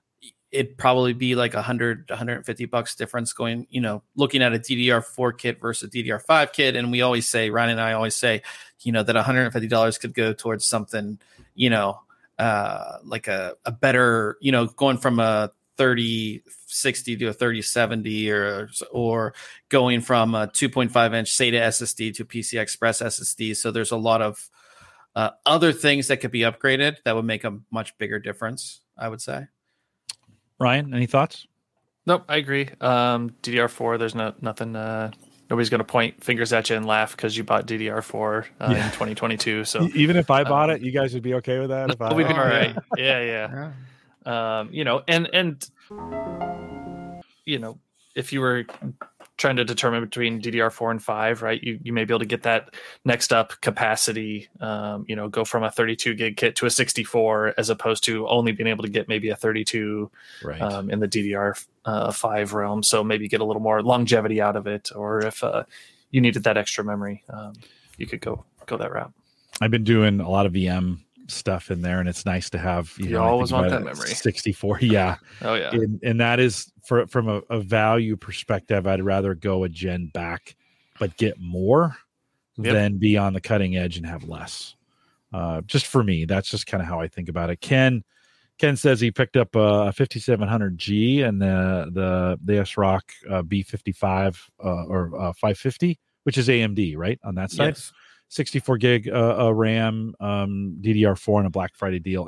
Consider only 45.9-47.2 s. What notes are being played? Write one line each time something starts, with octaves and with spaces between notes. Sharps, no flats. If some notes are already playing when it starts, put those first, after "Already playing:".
Already playing: G#3
E2
C#3 E5
F3
G#3 F5
E2
C#3
F3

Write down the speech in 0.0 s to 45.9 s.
it'd probably be like 100 150 bucks difference going you know looking at a ddr4 kit versus ddr5 kit and we always say ryan and i always say you know that 150 dollars could go towards something you know uh like a, a better you know going from a 30 60 to a 30 70 or or going from a 2.5 inch SATA SSD to PCI Express SSD. So there's a lot of uh, other things that could be upgraded that would make a much bigger difference. I would say. Ryan, any thoughts? Nope, I agree. Um, DDR4, there's no nothing. Uh, nobody's going to point fingers at you and laugh because you bought DDR4 uh, yeah. in 2022. So even if I bought um, it, you guys would be okay with that. If I, we'd be all right. Yeah, yeah. Um, you know, and and